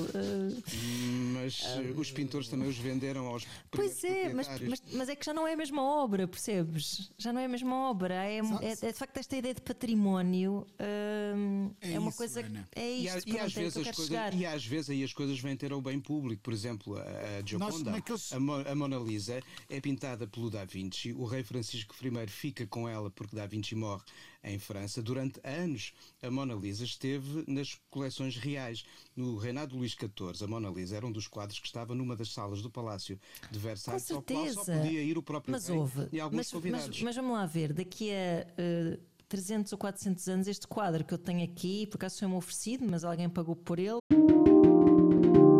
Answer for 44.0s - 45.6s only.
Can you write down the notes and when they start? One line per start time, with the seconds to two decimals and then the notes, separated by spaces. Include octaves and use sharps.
44.11 D4 D#4
44.28 F3 F4
44.46 A#3 D#4 G4
44.64 F3 F4
44.81 D4
44.87 D#4
44.98 F3
45.11 F4
45.17 A#3
45.23 F4
45.34 D3 D#4 G4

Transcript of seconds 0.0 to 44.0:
Uh, mas uh, os pintores também os venderam aos Pois é, mas, mas, mas, é que já não é a mesma obra, percebes? Já não é a mesma obra. É, é, é de facto esta ideia de património uh, é, é, uma isso, coisa. Ana. É isto, e, e às vezes as coisas, e às vezes aí as coisas vêm ter ao bem público. Por exemplo, a, Gioconda, Nós, a, Mo, a Mona Lisa, é pintada pelo Da Vinci. O rei Francisco I fica com ela porque Da Vinci morre em França. Durante anos, a Mona Lisa esteve nas coleções reais. No reinado de Luís XIV, a Mona Lisa era um dos quadros que estava numa das salas do Palácio de Versailles, ao qual só podia ir o próprio mas rei houve. e alguns mas, convidados. Mas, mas, vamos lá ver, daqui a... Uh... 300 ou 400 anos, este quadro que eu tenho aqui, por acaso foi-me oferecido, mas alguém pagou por ele.